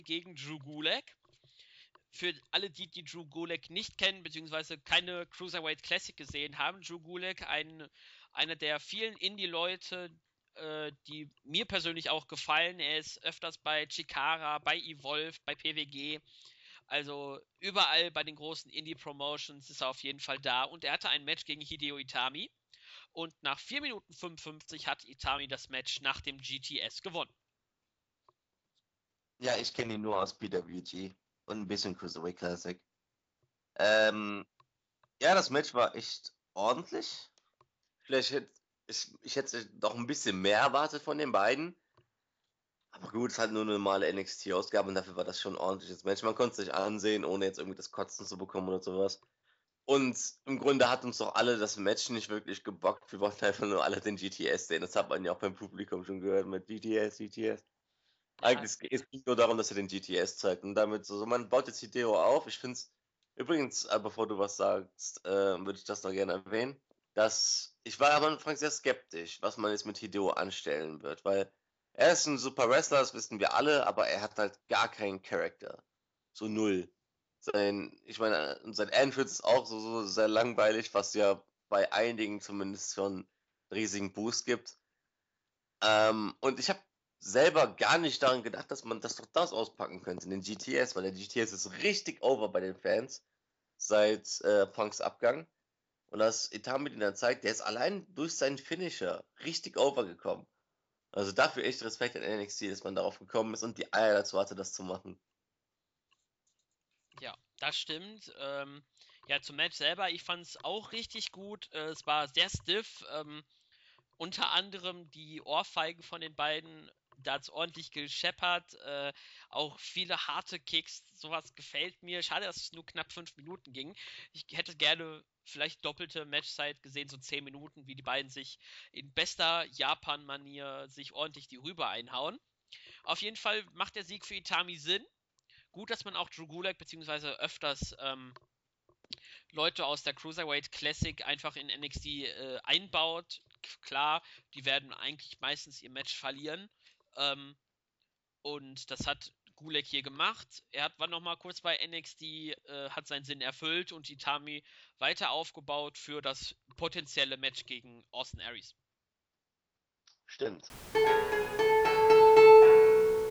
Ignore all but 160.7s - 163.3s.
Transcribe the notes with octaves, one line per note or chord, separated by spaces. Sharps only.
A4
B2 F#3 G#4
G#4
A4
B2 F#3 A4
A4
A4
B2 F#3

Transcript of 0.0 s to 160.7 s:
gegen Drew Gulak. Für alle, die die Drew Gulak nicht kennen, beziehungsweise keine Cruiserweight Classic gesehen haben, Drew Gulak, ein, einer der vielen Indie-Leute, äh, die mir persönlich auch gefallen. Er ist öfters bei Chikara, bei Evolve, bei PWG. Also überall bei den großen Indie-Promotions ist er auf jeden Fall da. Und er hatte ein Match gegen Hideo Itami. Und nach 4 Minuten 55 hat Itami das Match nach dem GTS gewonnen. Ja, ich kenne ihn nur aus PWG und ein bisschen Cruiserweight Classic. Ähm, ja, das Match war echt ordentlich. Vielleicht hätte ich, ich hätte doch ein bisschen mehr erwartet von den beiden. Aber gut, es hat nur eine normale NXT-Ausgabe und dafür war das schon ein ordentliches Match. Man konnte es sich ansehen, ohne jetzt irgendwie das Kotzen zu bekommen oder sowas. Und im Grunde hat uns doch alle das Match nicht wirklich gebockt. Wir wollten einfach nur alle den GTS sehen. Das hat man ja auch beim Publikum schon gehört mit GTS, GTS. Ja. Eigentlich es ging nur darum, dass er den GTS zeigt. Und damit so, so man baut jetzt die Deo auf. Ich finde es, übrigens, äh, bevor du was sagst, äh, würde ich das noch gerne erwähnen dass ich war am Anfang sehr skeptisch, was man jetzt mit Hideo anstellen wird, weil er ist ein super Wrestler, das wissen wir alle, aber er hat halt gar keinen Charakter. So null. Sein, ich meine, sein Entrance ist auch so, so sehr langweilig, was ja bei einigen zumindest schon riesigen Boost gibt. Ähm, und ich habe selber gar nicht daran gedacht, dass man das doch das auspacken könnte, den GTS, weil der GTS ist richtig over bei den Fans seit äh, Punks Abgang. Und das Itami den dann zeigt, der ist allein durch seinen Finisher richtig overgekommen. Also dafür echt Respekt an NXT, dass man darauf gekommen ist und die Eier dazu hatte, das zu machen. Ja, das stimmt. Ähm, ja, zum Match selber, ich fand es auch richtig gut. Äh, es war sehr stiff. Ähm, unter anderem die Ohrfeige von den beiden, da hat es ordentlich gescheppert. Äh, auch viele harte Kicks, sowas gefällt mir. Schade, dass es nur knapp fünf Minuten ging. Ich hätte gerne vielleicht doppelte Matchzeit gesehen, so 10 Minuten, wie die beiden sich in bester Japan-Manier sich ordentlich die Rübe einhauen. Auf jeden Fall macht der Sieg für Itami Sinn. Gut, dass man auch Drew Gulak beziehungsweise öfters ähm, Leute aus der Cruiserweight Classic einfach in NXT äh, einbaut. Klar, die werden eigentlich meistens ihr Match verlieren. Ähm, und das hat Gulek hier gemacht. Er hat, war noch mal kurz bei NXT, äh, hat seinen Sinn erfüllt und Itami weiter aufgebaut für das potenzielle Match gegen Austin Aries. Stimmt.